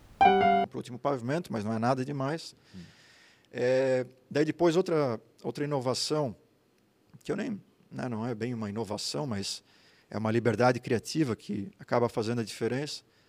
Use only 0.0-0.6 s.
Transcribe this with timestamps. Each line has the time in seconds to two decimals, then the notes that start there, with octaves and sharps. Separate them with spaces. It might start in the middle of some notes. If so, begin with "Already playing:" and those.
0.21 G5
0.25 G3 F#5
0.41 G3 F5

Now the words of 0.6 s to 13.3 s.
para o último pavimento, mas não é nada demais. Hum. É, daí depois outra, outra inovação, que eu nem, né, não é bem uma inovação, mas é uma liberdade criativa que acaba fazendo a diferença.